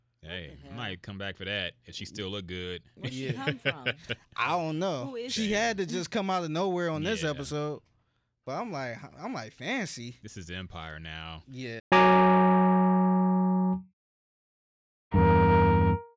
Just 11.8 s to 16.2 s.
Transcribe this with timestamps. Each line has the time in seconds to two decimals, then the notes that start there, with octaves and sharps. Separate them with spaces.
11.92 F#3 G#5 A#5 D6
15.14 E2 G2 A#4